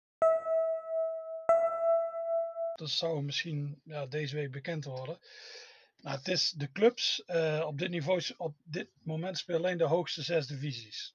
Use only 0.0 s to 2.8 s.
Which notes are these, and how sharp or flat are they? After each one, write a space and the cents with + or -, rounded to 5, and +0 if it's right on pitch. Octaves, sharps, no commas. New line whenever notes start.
E5 -25
E5 +15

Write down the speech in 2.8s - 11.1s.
Dat zou misschien ja, deze week bekend worden. Nou, het is de clubs uh, op dit niveau, op dit moment spelen alleen de hoogste zes divisies.